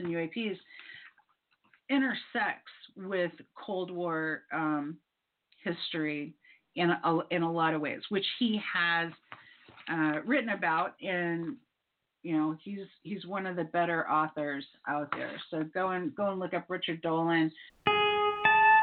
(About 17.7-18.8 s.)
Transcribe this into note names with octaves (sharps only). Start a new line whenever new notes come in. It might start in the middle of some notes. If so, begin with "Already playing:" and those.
G#4
A5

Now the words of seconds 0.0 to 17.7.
and UAPs intersects with Cold War um, history in a, in a lot of ways, which he has uh, written about and you know he's he's one of the better authors out there. So go and go and look up richard dolan